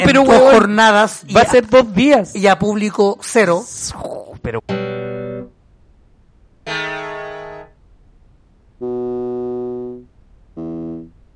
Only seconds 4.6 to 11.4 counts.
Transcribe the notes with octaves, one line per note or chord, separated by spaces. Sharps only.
B2 F#3 G3
D#3 G#3 A3
B2
E2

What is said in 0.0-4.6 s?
en Pero, dos weón, jornadas y Va a ser dos días. y a público cero. Pero,